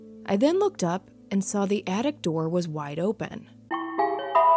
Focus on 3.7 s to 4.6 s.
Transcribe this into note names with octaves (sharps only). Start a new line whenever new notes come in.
E4 G5 C#6
G4 G#4 F5 G#5
C#5
E5 F#5 B5 D#6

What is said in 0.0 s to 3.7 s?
I then looked up and saw the attic door was wide open.